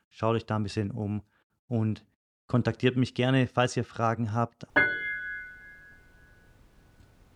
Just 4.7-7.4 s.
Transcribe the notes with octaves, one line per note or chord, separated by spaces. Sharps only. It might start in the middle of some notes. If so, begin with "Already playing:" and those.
F#6 G#6 C7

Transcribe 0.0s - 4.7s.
Schaut euch da ein bisschen um und kontaktiert mich gerne, falls ihr Fragen habt.